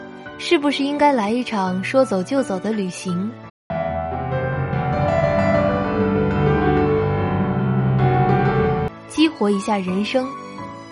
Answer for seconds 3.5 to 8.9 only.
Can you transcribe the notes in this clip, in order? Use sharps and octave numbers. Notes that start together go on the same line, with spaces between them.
E2 E5
E2
C3
F#1 C5
F#1
E2
G1 D5
E5
G1
D5
G2
E5
A1 D5
B4
A1
A4
G2 A4
D2 B4
D2 A4
G4
D3
F#4
G1 A4
G1
F#2
C2
C2
C3
F#1 F#4
F#4
G3
G4
E2 A4
E2